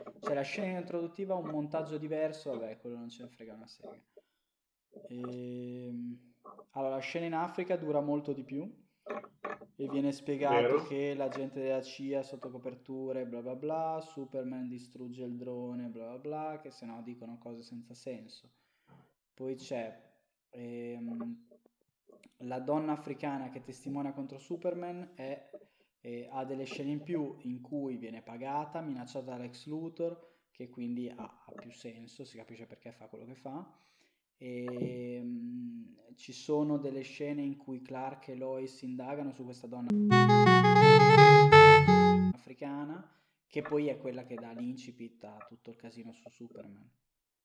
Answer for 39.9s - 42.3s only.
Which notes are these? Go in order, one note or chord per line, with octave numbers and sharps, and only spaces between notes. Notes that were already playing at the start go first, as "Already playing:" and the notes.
Already playing: G#3
B2 F#4
G#4
F#3 F#4
G#4
G#4
C#3 A4
G#4
A4
D3 G#4
F#2 A4
F#3 G#4